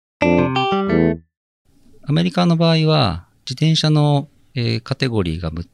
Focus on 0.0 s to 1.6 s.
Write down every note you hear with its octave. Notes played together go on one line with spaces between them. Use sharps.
F2 D4
C3
G4
G3
E2 A3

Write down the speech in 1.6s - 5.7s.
アメリカの場合は、自転車の、えーカテゴリーがむ、